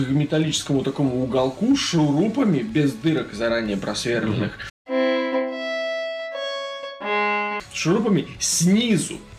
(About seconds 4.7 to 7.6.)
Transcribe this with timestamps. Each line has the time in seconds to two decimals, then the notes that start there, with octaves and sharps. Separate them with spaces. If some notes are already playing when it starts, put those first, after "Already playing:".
4.88 C4 E4
5.51 E5
6.35 C#5
7.02 G#3